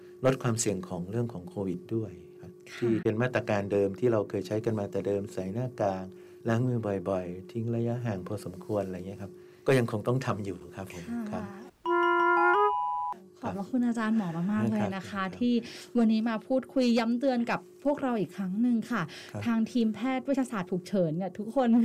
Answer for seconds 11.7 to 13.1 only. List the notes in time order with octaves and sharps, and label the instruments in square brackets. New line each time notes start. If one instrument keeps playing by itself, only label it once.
[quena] F4 [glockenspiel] B5
[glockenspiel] B5
B5
G#5
[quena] G#4 [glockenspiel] B5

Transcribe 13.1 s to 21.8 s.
ขอบพระคุณอาจารย์หมอมากๆเลยนะคะครับที่วันนี้มาพูดคุยย้ำเตือนกับพวกเราอีกครั้งหนึ่งค่ะครับทางทีมแพทย์เวชศาสตร์ฉุกเฉินเนี่ยทุกคน